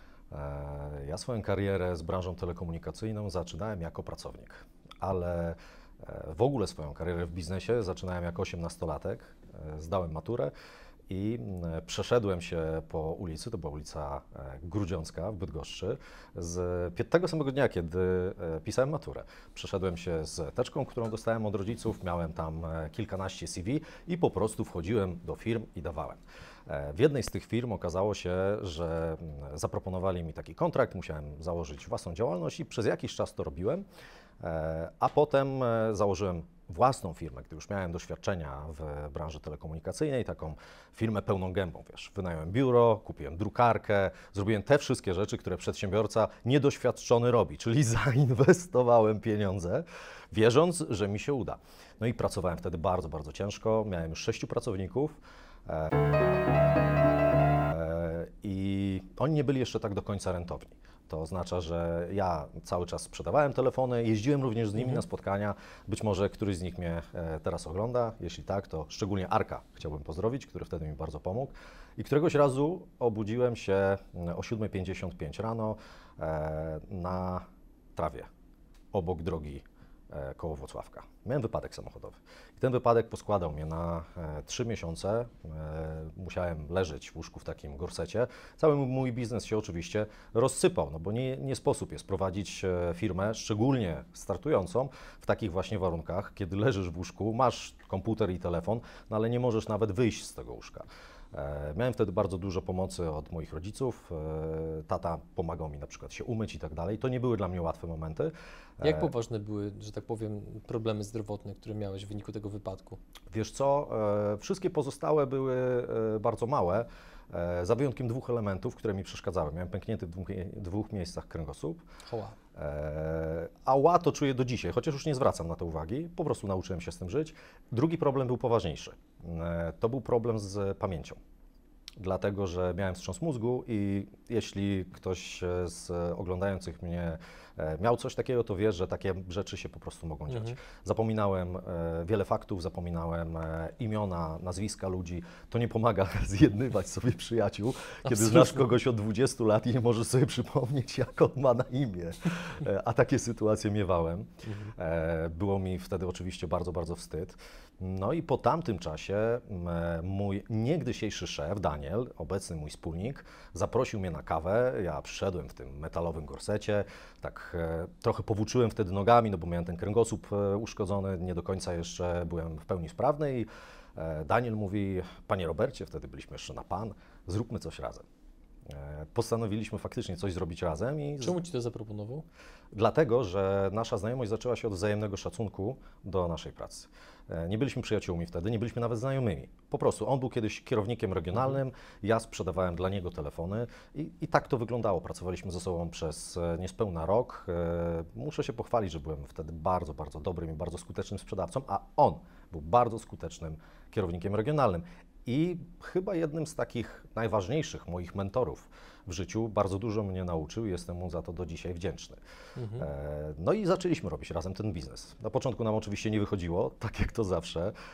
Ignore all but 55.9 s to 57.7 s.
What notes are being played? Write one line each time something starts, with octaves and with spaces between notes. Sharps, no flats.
D2 A4
D#5
F#3
D#5
D2
E5
D2 D#5
E5
D3
E5
D2
F5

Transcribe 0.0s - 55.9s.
E, Ja swoją karierę z branżą telekomunikacyjną zaczynałem jako pracownik, ale e, w ogóle swoją karierę w biznesie zaczynałem jako 18-latek. E, Zdałem maturę i przeszedłem się po ulicy, to była ulica Grudziącka w Bydgoszczy, z tego samego dnia, kiedy pisałem maturę. Przeszedłem się z teczką, którą dostałem od rodziców, miałem tam kilkanaście CV i po prostu wchodziłem do firm i dawałem. E, W jednej z tych firm okazało się, że mm, zaproponowali mi taki kontrakt, musiałem założyć własną działalność i przez jakiś czas to robiłem, E, a potem e, założyłem własną firmę, gdy już miałem doświadczenia w branży telekomunikacyjnej, taką firmę pełną gębą, wiesz, wynająłem biuro, kupiłem drukarkę, zrobiłem te wszystkie rzeczy, które przedsiębiorca niedoświadczony robi, czyli zainwestowałem pieniądze, wierząc, że mi się uda. No i pracowałem wtedy bardzo, bardzo ciężko, miałem już sześciu pracowników